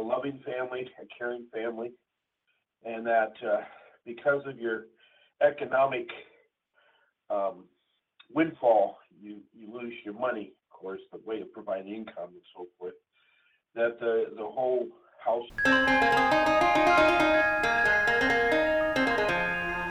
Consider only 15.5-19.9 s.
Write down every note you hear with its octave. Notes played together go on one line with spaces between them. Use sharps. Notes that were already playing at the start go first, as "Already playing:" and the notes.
G#6
C4
C6
C4 G#5
A#3 G#5
A#3
C4 D#6
D#4 D#6
D#4 D#6
F4 G#5
D#4 D#7
F4 F6
D#4
F4 D#7
D#4 C7
G#6
G#6
A#3 C7
G#6
G#3
C7
A#3 A#6
C4 A#6
A#3
A#6
D#4 C7
F7
D#6
C4 G#6
A#3 C6
G#3
F3 D#7
G#6
F7
C7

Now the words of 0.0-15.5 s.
loving family, a caring family, and that uh, because of your economic um, windfall, you you lose your money, of course, the way to provide income and so forth. that the the whole house